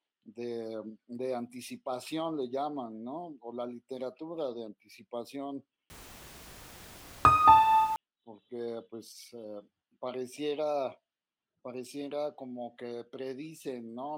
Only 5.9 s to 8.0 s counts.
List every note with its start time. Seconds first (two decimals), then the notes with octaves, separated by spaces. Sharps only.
7.25 D#6
7.48 A5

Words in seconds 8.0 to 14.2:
porque pues eh, pareciera, pareciera como que predicen, ¿no?